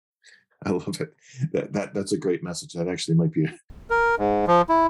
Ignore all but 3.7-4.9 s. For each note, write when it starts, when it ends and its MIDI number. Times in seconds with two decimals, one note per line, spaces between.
3.90 4.15 70
4.18 4.45 44
4.47 4.62 53
4.69 4.87 64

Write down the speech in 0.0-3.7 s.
I love it. That, that that's a great message. That actually might be